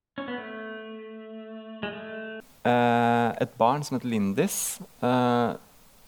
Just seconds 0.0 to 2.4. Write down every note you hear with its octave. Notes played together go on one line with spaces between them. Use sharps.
C#4
B3
A3
G#3
A3